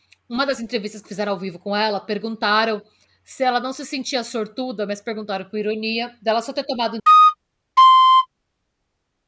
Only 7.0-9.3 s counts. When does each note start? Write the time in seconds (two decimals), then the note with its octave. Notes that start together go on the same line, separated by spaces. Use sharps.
7.06 D#6
7.77 C6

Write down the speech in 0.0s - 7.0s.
uma das entrevistas que fizeram ao vivo com ela, perguntaram se ela não se sentia sortuda, mas perguntaram com ironia, dela só ter tomado um